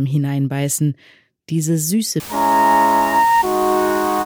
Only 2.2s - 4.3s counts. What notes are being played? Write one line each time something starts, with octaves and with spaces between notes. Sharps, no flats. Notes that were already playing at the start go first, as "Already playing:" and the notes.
G#3 C#4 E4 A#5
G#3 D#4 F#4